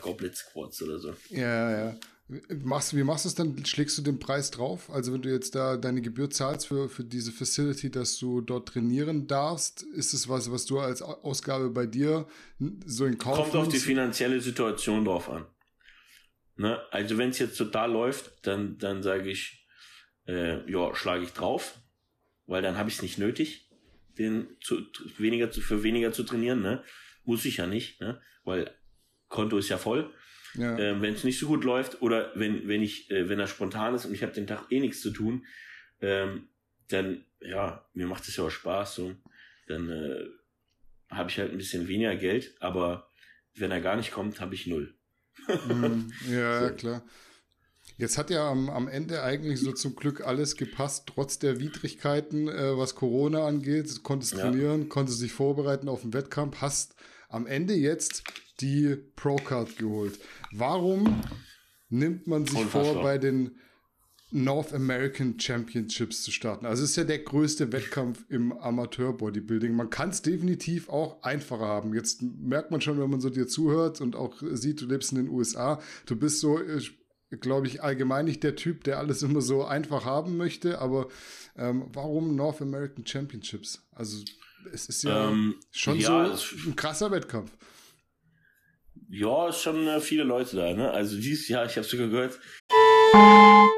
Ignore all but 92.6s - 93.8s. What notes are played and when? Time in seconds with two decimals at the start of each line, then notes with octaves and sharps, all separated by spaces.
92.72 A4 B5
93.14 G#3 G#5 C6